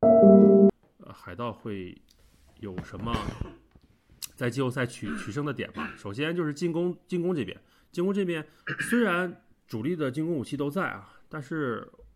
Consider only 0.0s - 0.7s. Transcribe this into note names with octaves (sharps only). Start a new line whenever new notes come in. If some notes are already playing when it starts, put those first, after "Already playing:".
A#3 E5
G3
G3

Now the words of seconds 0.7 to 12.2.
呃海盗会有什么在季后赛取取胜的点吧。首先就是进攻，进攻这边，进攻这边虽然主力的进攻武器都在啊，但是